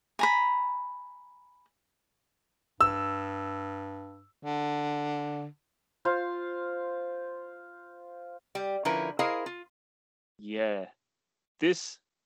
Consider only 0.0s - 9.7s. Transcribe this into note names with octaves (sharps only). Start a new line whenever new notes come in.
G#5 A#5 B5
G2 E6
D3
F4 C5 F5
G3 G4
D3 F3 C#4 E4 A#4 B4
E4 G#4 A#4 C5 D#5 F5
F4